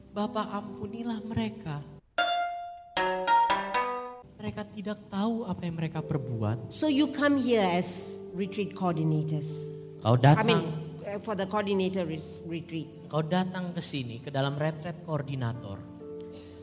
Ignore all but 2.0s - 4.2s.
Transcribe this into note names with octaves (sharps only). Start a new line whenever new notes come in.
F5
F#3
A#4
G3
B3